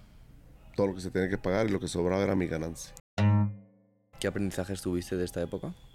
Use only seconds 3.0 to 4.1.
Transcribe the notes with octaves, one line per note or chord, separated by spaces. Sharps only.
G#2